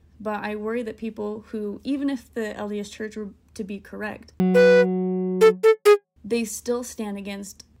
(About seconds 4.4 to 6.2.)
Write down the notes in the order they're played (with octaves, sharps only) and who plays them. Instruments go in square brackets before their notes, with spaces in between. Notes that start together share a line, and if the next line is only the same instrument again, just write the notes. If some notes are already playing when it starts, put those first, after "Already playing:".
Already playing: [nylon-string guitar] F#3
[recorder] B4
A4
A4
G#4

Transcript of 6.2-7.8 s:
they still stand against